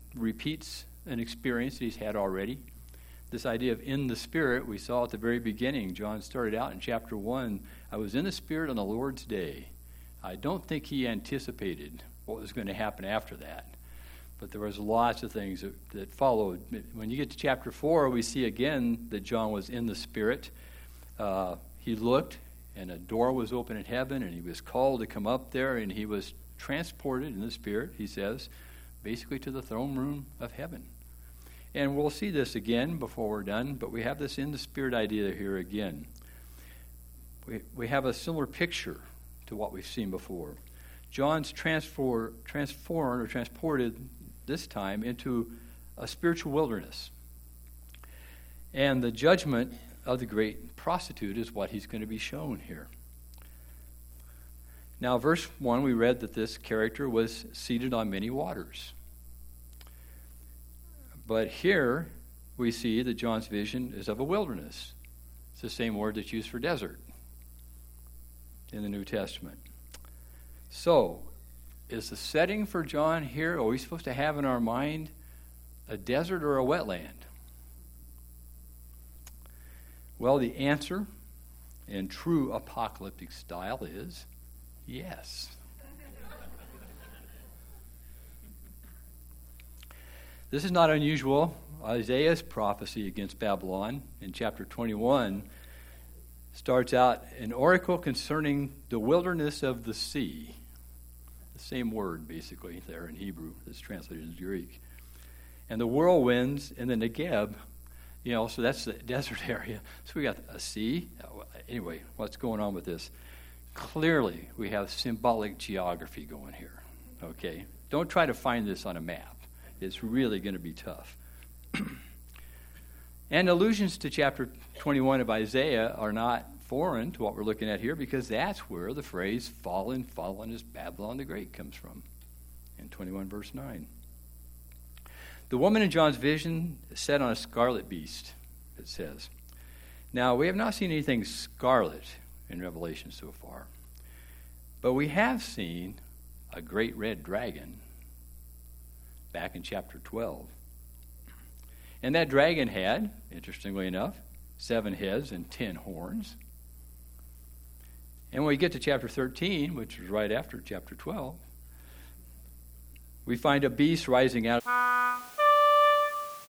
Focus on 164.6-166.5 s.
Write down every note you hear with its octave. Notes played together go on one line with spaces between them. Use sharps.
B3
D5